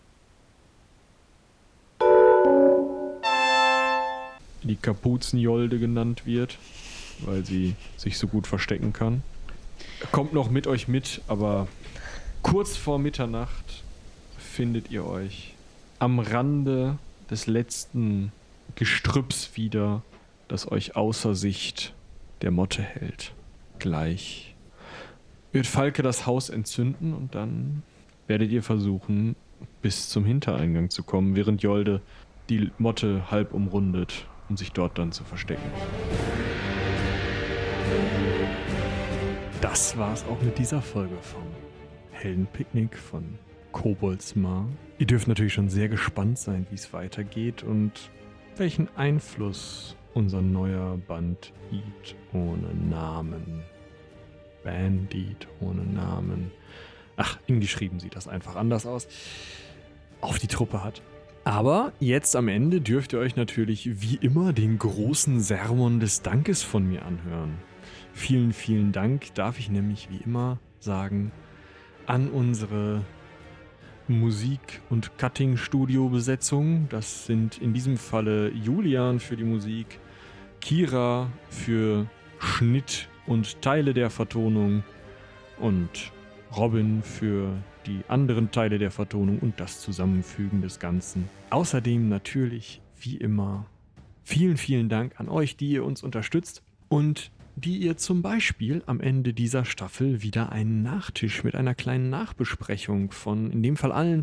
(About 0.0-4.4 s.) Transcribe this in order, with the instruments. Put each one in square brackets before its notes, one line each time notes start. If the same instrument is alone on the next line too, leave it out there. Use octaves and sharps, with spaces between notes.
[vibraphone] F#4 D5 [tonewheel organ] A4 B4
[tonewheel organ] C#4
[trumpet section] C4 E5 A5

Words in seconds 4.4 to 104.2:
die Kapuzenjolde genannt wird, weil sie sich so gut verstecken kann. Kommt noch mit euch mit, aber kurz vor Mitternacht findet ihr euch am Rande des letzten Gestrüpps wieder, das euch außer Sicht der Motte hält. Gleich wird Falke das Haus entzünden und dann werdet ihr versuchen, bis zum Hintereingang zu kommen, während Jolde die Motte halb umrundet, um sich dort dann zu verstecken. Das war's auch mit dieser Folge vom Heldenpicknick von Koboldsmar. Ihr dürft natürlich schon sehr gespannt sein, wie es weitergeht und welchen Einfluss unser neuer Bandit ohne Namen, Bandit ohne Namen, ach, hingeschrieben sieht das einfach anders aus, auf die Truppe hat. Aber jetzt am Ende dürft ihr euch natürlich wie immer den großen Sermon des Dankes von mir anhören. Vielen, vielen Dank darf ich nämlich wie immer sagen an unsere Musik- und Cutting-Studio-Besetzung. Das sind in diesem Falle Julian für die Musik, Kira für Schnitt und Teile der Vertonung und Robin für die anderen Teile der Vertonung und das Zusammenfügen des Ganzen. Außerdem natürlich, wie immer, vielen, vielen Dank an euch, die ihr uns unterstützt und die ihr zum Beispiel am Ende dieser Staffel wieder einen Nachtisch mit einer kleinen Nachbesprechung von in dem Fall allen